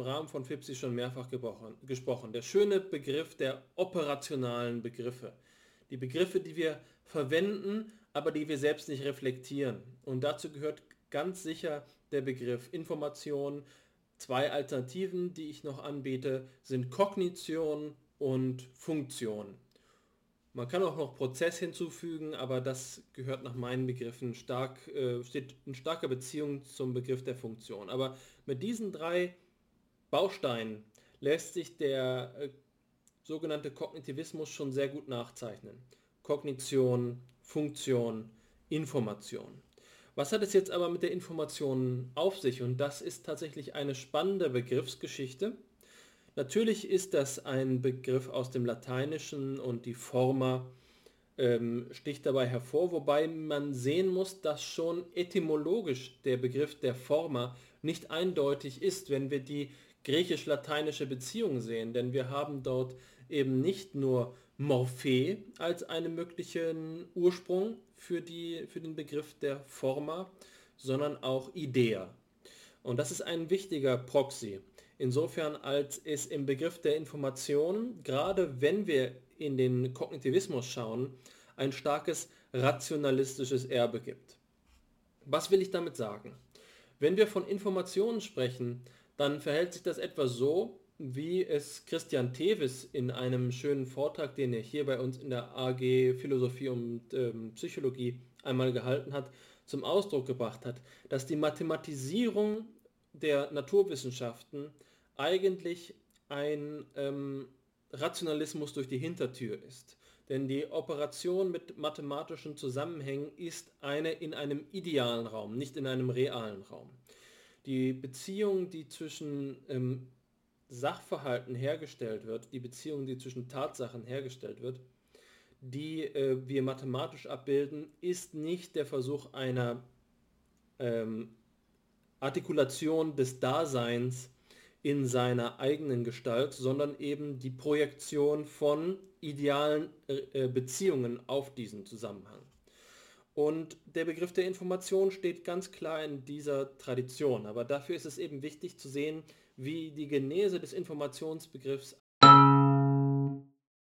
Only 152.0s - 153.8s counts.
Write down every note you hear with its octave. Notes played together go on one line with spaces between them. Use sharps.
C#3 E6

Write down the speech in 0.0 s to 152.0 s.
Rahmen von FIPSI schon mehrfach gesprochen. Der schöne Begriff der operationalen Begriffe. Die Begriffe, die wir verwenden, aber die wir selbst nicht reflektieren. Und dazu gehört ganz sicher der Begriff Information, Zwei Alternativen, die ich noch anbiete, sind Kognition und Funktion. Man kann auch noch Prozess hinzufügen, aber das gehört nach meinen Begriffen stark, äh, steht in starker Beziehung zum Begriff der Funktion. Aber mit diesen drei Bausteinen lässt sich der äh, sogenannte Kognitivismus schon sehr gut nachzeichnen. Kognition, Funktion, Information. Was hat es jetzt aber mit der Information auf sich? Und das ist tatsächlich eine spannende Begriffsgeschichte. Natürlich ist das ein Begriff aus dem Lateinischen und die Forma ähm, sticht dabei hervor, wobei man sehen muss, dass schon etymologisch der Begriff der Forma nicht eindeutig ist, wenn wir die griechisch-lateinische Beziehung sehen, denn wir haben dort eben nicht nur Morphe als einen möglichen Ursprung für, die, für den Begriff der Forma, sondern auch Idea. Und das ist ein wichtiger Proxy. Insofern als es im Begriff der Information, gerade wenn wir in den Kognitivismus schauen, ein starkes rationalistisches Erbe gibt. Was will ich damit sagen? Wenn wir von Informationen sprechen, dann verhält sich das etwa so, wie es Christian Tevis in einem schönen Vortrag, den er hier bei uns in der AG Philosophie und ähm, Psychologie einmal gehalten hat, zum Ausdruck gebracht hat, dass die Mathematisierung der Naturwissenschaften eigentlich ein ähm, Rationalismus durch die Hintertür ist. Denn die Operation mit mathematischen Zusammenhängen ist eine in einem idealen Raum, nicht in einem realen Raum. Die Beziehung, die zwischen ähm, Sachverhalten hergestellt wird, die Beziehung, die zwischen Tatsachen hergestellt wird, die äh, wir mathematisch abbilden, ist nicht der Versuch einer ähm, Artikulation des Daseins in seiner eigenen Gestalt, sondern eben die Projektion von idealen äh, Beziehungen auf diesen Zusammenhang. Und der Begriff der Information steht ganz klar in dieser Tradition, aber dafür ist es eben wichtig zu sehen, wie die Genese des Informationsbegriffs